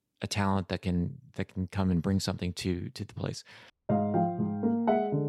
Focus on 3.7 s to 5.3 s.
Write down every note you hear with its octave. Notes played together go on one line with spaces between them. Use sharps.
G#2 D#5 F5
F3 F5 G5
G#2
A#3
G#3 E5 F#5
D3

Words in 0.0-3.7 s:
a talent that can that can come and bring something to to the place.